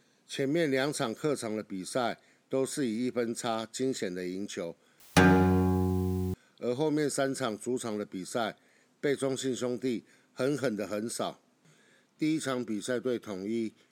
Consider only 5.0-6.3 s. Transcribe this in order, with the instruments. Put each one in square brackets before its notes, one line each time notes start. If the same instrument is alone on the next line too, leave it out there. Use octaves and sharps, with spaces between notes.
[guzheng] F#2